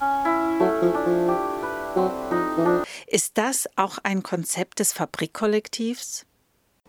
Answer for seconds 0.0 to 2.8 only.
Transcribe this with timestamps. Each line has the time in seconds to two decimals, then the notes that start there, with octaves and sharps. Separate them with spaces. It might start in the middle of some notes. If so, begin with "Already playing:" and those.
Already playing: C#4
0.25 E4
0.60 F#3 A3
0.82 F3
0.94 D4
1.06 F3
1.28 G4
1.63 B4
1.96 F#3 C4
2.31 F3 D#4
2.57 E3
2.65 F3 D4